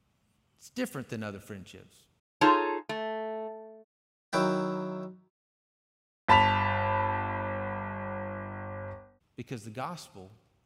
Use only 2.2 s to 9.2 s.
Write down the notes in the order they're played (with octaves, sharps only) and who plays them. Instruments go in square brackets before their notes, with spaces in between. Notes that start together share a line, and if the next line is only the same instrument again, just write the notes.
[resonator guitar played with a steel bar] D#4 F4 G#4 A4 C#5 A5
A3
[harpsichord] D#3 F#3 E4 G5
[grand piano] G1 A5 B5 B6 F7